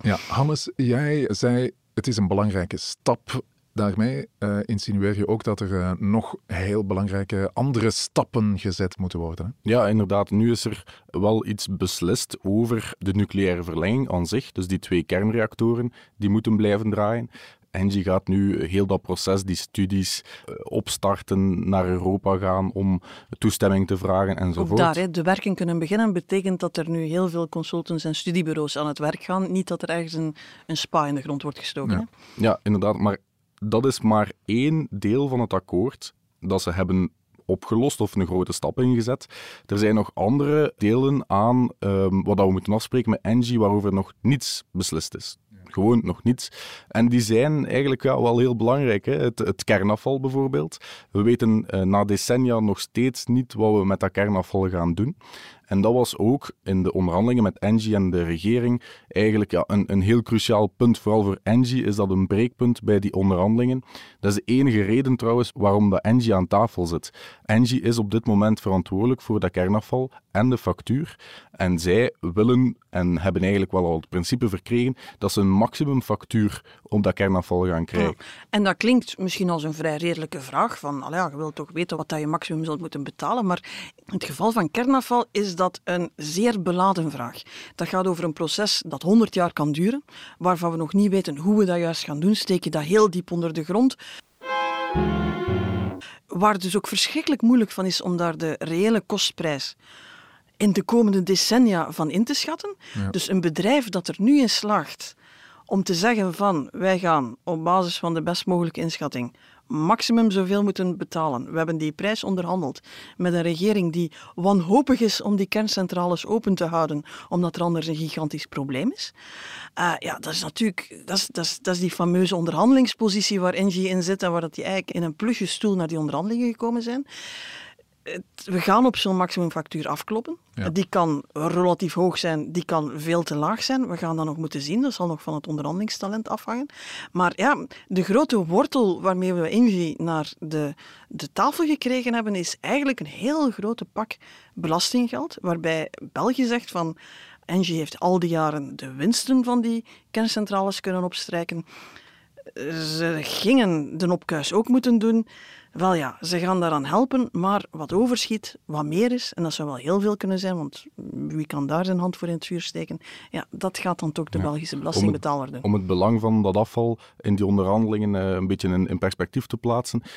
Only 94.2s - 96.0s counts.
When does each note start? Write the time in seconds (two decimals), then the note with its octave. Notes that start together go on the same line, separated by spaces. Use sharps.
94.43 E4 C5 G#5
94.95 D2 E3 G#3 F4 F#4
95.48 F#2 A2 F#3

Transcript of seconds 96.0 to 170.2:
waar het dus ook verschrikkelijk moeilijk van is om daar de reële kostprijs in de komende decennia van in te schatten. Ja. Dus een bedrijf dat er nu in slaagt om te zeggen van wij gaan op basis van de best mogelijke inschatting maximum zoveel moeten betalen. We hebben die prijs onderhandeld met een regering die wanhopig is om die kerncentrales open te houden, omdat er anders een gigantisch probleem is. Uh, ja, dat is natuurlijk dat is, dat is, dat is die fameuze onderhandelingspositie waar Engie in zit en waar dat die eigenlijk in een plusje stoel naar die onderhandelingen gekomen zijn we gaan op zo'n maximumfactuur afkloppen. Die kan relatief hoog zijn, die kan veel te laag zijn. We gaan dat nog moeten zien, dat zal nog van het onderhandelingstalent afhangen. Maar ja, de grote wortel waarmee we Engie naar de, de tafel gekregen hebben, is eigenlijk een heel grote pak belastinggeld, waarbij België zegt van Engie heeft al die jaren de winsten van die kerncentrales kunnen opstrijken. Ze gingen de opkuis ook moeten doen. Wel ja, ze gaan daaraan helpen, maar wat overschiet, wat meer is, en dat zou wel heel veel kunnen zijn, want wie kan daar zijn hand voor in het vuur steken? Ja, dat gaat dan toch de Belgische belastingbetaler doen. Om het belang van dat afval in die onderhandelingen uh, een beetje in, in, perspectief te plaatsen.